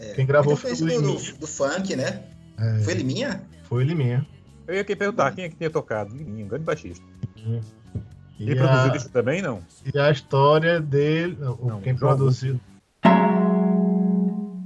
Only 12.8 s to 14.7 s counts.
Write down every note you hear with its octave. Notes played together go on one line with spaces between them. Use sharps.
F#3 G#3 E5 A#5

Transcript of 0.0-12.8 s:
É, Quem gravou foi o do, do, do, funk, né? É, foi Liminha? Foi Liminha. Eu ia perguntar quem é que tinha tocado. Liminha, um grande baixista. E ele a, produziu isso também, não? E a história dele. Não, quem produziu.